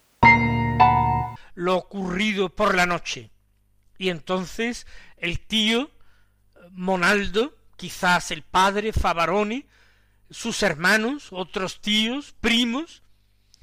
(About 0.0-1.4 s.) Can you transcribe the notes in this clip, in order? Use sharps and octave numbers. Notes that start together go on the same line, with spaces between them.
D2 A#2 A#3 A#5 C7
F#5 A5 B5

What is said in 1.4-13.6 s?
lo ocurrido por la noche. Y entonces el tío Monaldo, quizás el padre Favaroni, sus hermanos, otros tíos, primos,